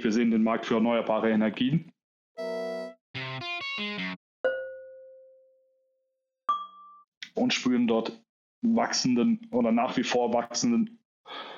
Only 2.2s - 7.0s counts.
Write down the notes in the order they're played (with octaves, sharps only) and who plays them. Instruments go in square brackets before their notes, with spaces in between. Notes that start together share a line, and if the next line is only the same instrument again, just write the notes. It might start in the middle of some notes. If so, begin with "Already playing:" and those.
[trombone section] F#3 B3 A#4 [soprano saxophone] E5
[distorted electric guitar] C3
F4
C#5
G#3
F#2
[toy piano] C5
D6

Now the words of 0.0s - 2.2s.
Wir sehen den Markt für erneuerbare Energien